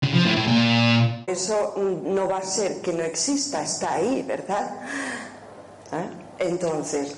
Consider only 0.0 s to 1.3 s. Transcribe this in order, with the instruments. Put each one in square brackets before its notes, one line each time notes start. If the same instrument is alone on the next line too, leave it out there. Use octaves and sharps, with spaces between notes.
[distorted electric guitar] C#3
F3
A2
A2
A#2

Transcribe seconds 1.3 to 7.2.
eso no va a ser que no exista, está ahí, ¿verdad? ¿Eh? Entonces,